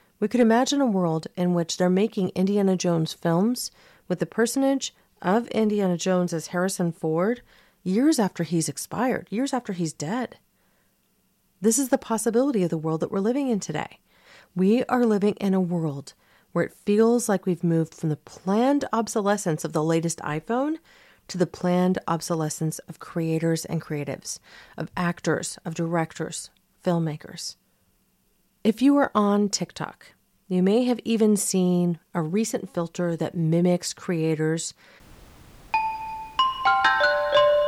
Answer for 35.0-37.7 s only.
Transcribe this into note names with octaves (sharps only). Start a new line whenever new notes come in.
A5
C6
G5 C6 F6
A5 C6 E6 G6 G#6 A#6
D5 F#6
C#5 D5 C6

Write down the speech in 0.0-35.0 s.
we could imagine a world in which they're making Indiana Jones films with the personage of Indiana Jones as Harrison Ford years after he's expired, years after he's dead. This is the possibility of the world that we're living in today. We are living in a world where it feels like we've moved from the planned obsolescence of the latest iPhone to the planned obsolescence of creators and creatives, of actors, of directors, filmmakers. If you are on TikTok, you may have even seen a recent filter that mimics creators